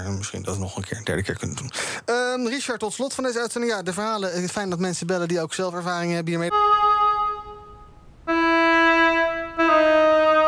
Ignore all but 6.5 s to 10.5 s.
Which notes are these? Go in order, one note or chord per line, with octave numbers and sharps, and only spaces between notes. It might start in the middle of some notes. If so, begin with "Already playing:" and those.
Already playing: G#4
E4
E4
D#4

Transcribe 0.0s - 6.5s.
En misschien dat we nog een keer, een derde keer kunnen doen. Ehm, Richard, tot slot van deze uitzending. Ja, de verhalen. eh, Fijn dat mensen bellen die ook zelf ervaring hebben hiermee.